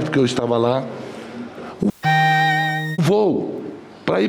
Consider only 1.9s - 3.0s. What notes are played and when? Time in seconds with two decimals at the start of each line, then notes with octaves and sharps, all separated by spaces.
2.04 D#3 G5 A#6